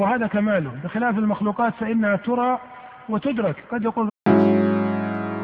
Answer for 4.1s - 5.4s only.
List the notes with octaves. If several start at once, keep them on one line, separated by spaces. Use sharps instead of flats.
G#2 F#3 C#4 E4